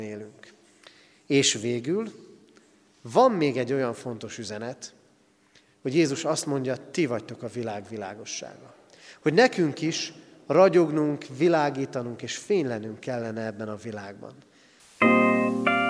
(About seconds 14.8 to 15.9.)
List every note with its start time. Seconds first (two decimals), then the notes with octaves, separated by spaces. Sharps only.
15.01 A#2 G3 C4 F4 C5 D#5
15.67 D5 F5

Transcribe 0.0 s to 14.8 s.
élünk. És végül van még egy olyan fontos üzenet, hogy Jézus azt mondja, ti vagytok a világ világossága. Hogy nekünk is ragyognunk, világítanunk és fénylenünk kellene ebben a világban.